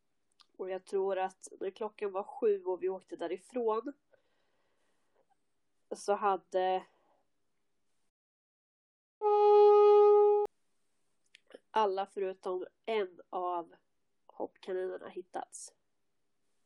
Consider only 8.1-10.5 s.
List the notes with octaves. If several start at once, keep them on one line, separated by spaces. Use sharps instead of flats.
G#4